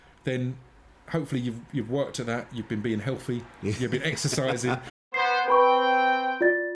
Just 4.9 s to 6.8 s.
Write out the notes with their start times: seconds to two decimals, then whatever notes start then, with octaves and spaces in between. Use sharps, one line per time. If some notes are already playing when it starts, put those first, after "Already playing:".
5.14 B3 C5 C7
5.48 C4 B4 G5 B5 C#6
6.41 F4 D5 A6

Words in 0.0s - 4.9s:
then hopefully you've you've worked at that. You've been being healthy. You've been exercising.